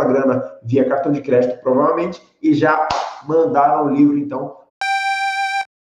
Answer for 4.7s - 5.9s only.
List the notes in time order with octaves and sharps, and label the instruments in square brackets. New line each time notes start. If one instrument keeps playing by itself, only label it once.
[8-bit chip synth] G5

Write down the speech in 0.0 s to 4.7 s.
a grana via cartão de crédito, provavelmente, e já mandaram o livro, então,